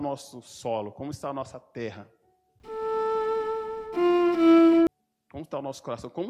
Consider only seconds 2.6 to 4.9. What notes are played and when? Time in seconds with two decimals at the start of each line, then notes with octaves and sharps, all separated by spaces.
2.69 A4
3.95 F4
4.37 E4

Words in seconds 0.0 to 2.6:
nosso solo, como está a nossa terra.